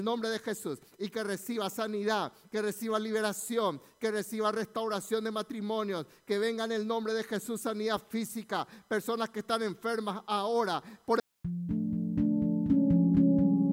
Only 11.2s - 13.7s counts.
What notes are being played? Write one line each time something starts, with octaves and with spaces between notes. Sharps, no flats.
F3
A3 D4
F3
A3 D4
F3
G#3 C#4
F3
G#3 C#4
G3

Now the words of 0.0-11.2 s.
nombre de Jesús y que reciba sanidad, que reciba liberación, que reciba restauración de matrimonios, que venga en el nombre de Jesús sanidad física, personas que están enfermas ahora, por